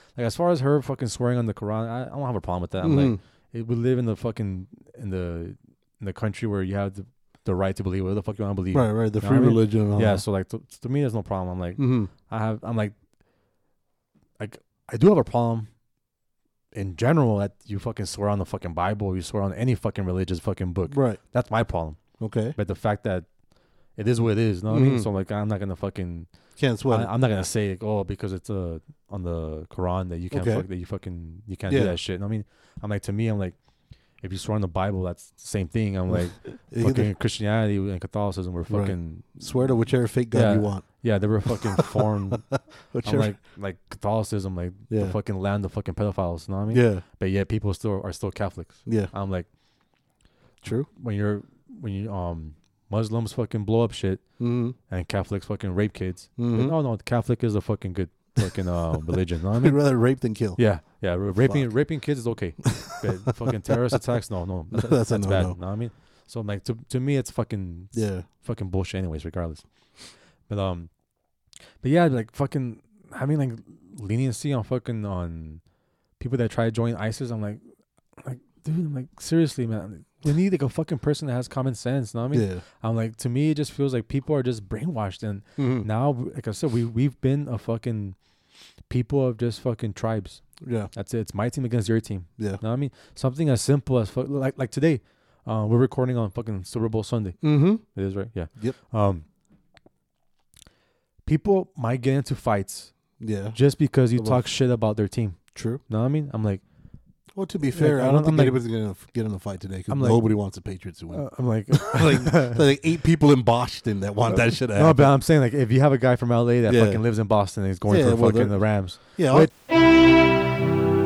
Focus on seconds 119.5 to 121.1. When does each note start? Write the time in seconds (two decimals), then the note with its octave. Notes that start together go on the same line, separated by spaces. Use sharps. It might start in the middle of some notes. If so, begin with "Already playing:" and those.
119.71 C2 C3 G3 E4
120.62 G2 E3 G3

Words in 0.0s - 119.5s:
Like as far as her fucking swearing on the Quran, I, I don't have a problem with that. I'm Mhm. like, it, we live in the fucking in the in the country where you have the, the right to believe whatever the fuck you want to believe. right, right, the know free what I mean? religion. Yeah. that. So like to, to me, there's no problem. I'm like, Mhm. I have. I'm like, like I do have a problem. In general, that you fucking swear on the fucking Bible, you swear on any fucking religious fucking book. right, That's my problem. okay, But the fact that it is what it is, you know what I mean? Mhm. So like, I'm not gonna fucking can't sweat. I, I'm not gonna say like, oh because it's uh, on the Quran that you can't Okay. fuck, that you fucking you can't Yeah. do that shit. I mean, I'm like to me, I'm like, if you swear on the Bible, that's the same thing. I'm like, fucking Christianity and Catholicism were Right. fucking swear to whichever fake god Yeah. you want. yeah, they were fucking formed. I'm like like Catholicism, like Yeah. the fucking land of fucking pedophiles. You know what I mean? yeah, But yet people still are still Catholics. yeah, I'm like, true. when you're when you um Muslims fucking blow up shit Mm-hmm. and Catholics fucking rape kids. Mhm. No, no, Catholic is a fucking good fucking uh, religion. You know I I'd mean? rather rape than kill. Yeah, yeah. ra- Raping Fuck. raping kids is okay, but fucking terrorist attacks, no, no, that's, That's that's, bad. no-no. You know what I mean? So like to to me, it's fucking Yeah, fucking bullshit, anyways. Regardless, but um, but yeah, like fucking having like leniency on fucking on people that try to join ISIS. I'm like, like dude, I'm like seriously, man. We need like a fucking person that has common sense. You know what I mean? yeah. I'm like, to me, it just feels like people are just brainwashed and Mhm. now like i said we we've been a fucking people of just fucking tribes Yeah, that's it it's my team against your team yeah. you know what i mean something as simple as fuck, like like today uh we're recording on fucking super bowl sunday Mm-hmm. it is right yeah Yep. um people might get into fights Yeah, just because you talk shit about their team true. you know what i mean i'm like Well, to be fair, Like, I don't think I'm like- anybody's gonna get in the fight today because like- nobody wants the Patriots to win. uh, i'm like like, like eight people in Boston that want that shit to no but i'm saying like if you have a guy from la that Yeah. fucking lives in boston and he's going Yeah, for well, fucking the rams yeah, which-